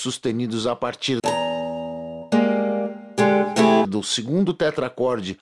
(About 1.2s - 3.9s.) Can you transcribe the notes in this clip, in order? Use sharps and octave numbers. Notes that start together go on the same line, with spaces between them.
E2 A5 A#5
G3 G#3 A#3
D3 G#3 G4
C3 E3 A3 E4 G4 G#4